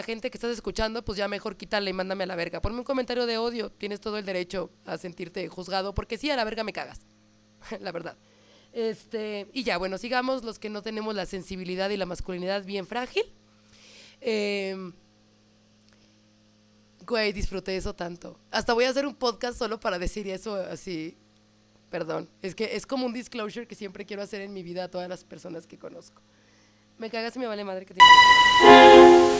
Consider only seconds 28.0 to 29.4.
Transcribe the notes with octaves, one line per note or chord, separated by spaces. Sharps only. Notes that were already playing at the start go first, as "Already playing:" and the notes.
Already playing: B5
C4 F4 G#4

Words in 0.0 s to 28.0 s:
gente que estás escuchando, pues ya mejor quítale y mándame a la verga. Ponme un comentario de odio. Tienes todo el derecho a sentirte juzgado, porque sí, a la verga me cagas. la verdad. Este, y ya, bueno, sigamos los que no tenemos la sensibilidad y la masculinidad bien frágil. Eh Güey, disfruté eso tanto. Hasta voy a hacer un podcast solo para decir eso así. Perdón. Es que es como un disclosure que siempre quiero hacer en mi vida a todas las personas que conozco. Me cagas y me vale madre que te